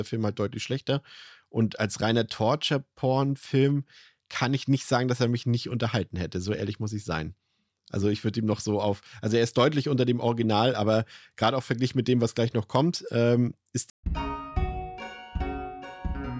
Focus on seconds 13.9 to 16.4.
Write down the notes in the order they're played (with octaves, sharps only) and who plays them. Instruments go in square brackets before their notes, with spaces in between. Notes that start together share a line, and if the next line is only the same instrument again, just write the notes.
[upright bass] D#3
[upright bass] C#3 [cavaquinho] D#5 A#5 C#6
[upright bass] D#3 [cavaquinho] F#4
[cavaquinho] A#4 C#5 F#5
[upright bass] D#3
[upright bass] C#3 [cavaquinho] F#4
[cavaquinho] A#4 C#5 F#5
[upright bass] D#3
C#3
[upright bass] B2 [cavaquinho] A#4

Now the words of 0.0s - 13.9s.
Film halt deutlich schlechter. Und als reiner Torture-Porn-Film kann ich nicht sagen, dass er mich nicht unterhalten hätte. So ehrlich muss ich sein. Also ich würde ihm noch so auf, also er ist deutlich unter dem Original, aber gerade auch verglichen mit dem, was gleich noch kommt, ähm, ist